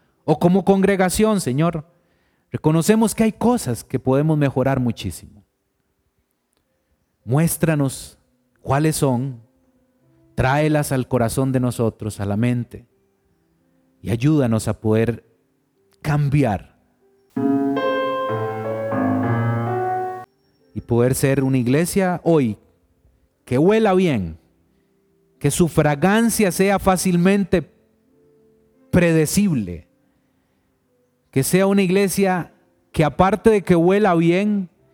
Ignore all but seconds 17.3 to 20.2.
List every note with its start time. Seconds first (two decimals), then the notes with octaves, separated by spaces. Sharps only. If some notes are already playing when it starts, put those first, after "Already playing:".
17.36 C#3
17.76 C5
18.29 A2
18.65 C#5
18.91 G#1
19.23 A#2
19.66 F#4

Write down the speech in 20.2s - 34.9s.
y poder ser una iglesia hoy que huela bien, que su fragancia sea fácilmente predecible, que sea una iglesia que aparte de que huela bien,